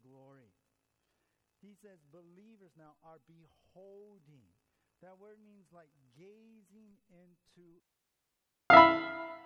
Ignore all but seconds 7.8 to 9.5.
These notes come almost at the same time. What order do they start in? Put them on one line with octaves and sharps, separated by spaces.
F5 E5 B5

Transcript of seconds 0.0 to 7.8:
glory. He says believers now are beholding that word means like gazing into